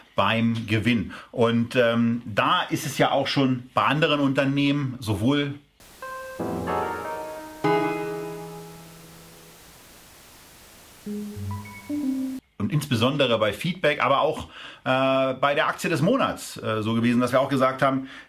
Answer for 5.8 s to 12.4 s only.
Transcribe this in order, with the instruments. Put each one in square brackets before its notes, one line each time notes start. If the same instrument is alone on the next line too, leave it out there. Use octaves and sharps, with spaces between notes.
[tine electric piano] C5
F2 A2 E3 G3 B3
D#4 F#4 G#4 A4 C#5 D5
A#4
D#4
[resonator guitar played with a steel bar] E3 D#4 G#4
[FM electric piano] G#3
G2
B5
C#7
D4
C4